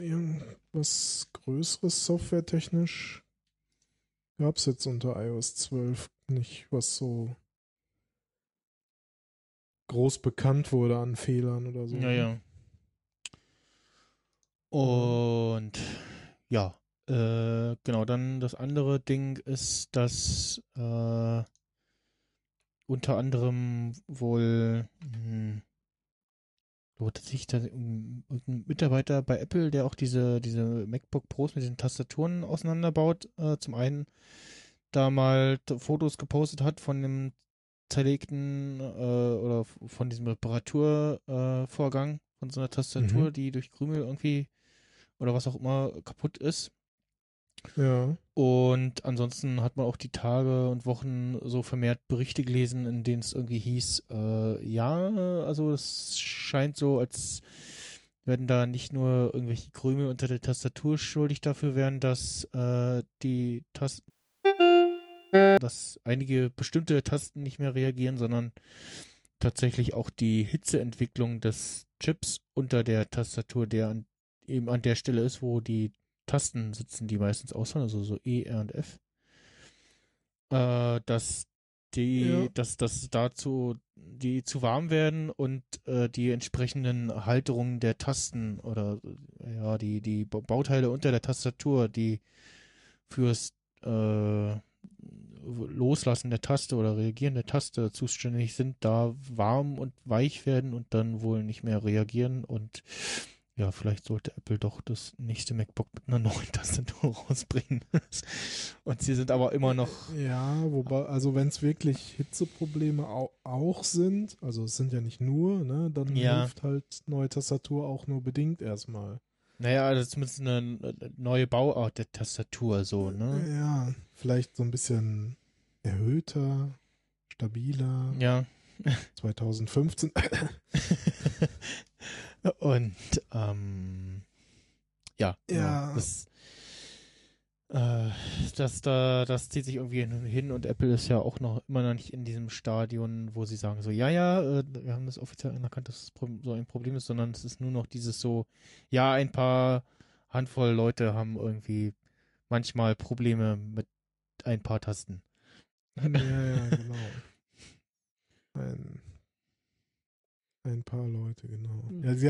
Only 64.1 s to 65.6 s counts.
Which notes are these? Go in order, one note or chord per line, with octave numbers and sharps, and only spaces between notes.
G4
F4
G3